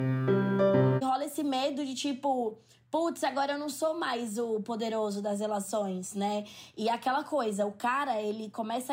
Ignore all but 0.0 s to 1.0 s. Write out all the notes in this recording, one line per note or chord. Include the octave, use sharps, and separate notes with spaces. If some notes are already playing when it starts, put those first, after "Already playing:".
Already playing: C3
G3
D5
C3